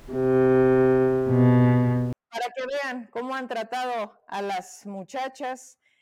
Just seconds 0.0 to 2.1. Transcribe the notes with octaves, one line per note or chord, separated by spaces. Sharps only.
C3
B2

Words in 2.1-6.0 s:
para que vean cómo han tratado a las muchachas,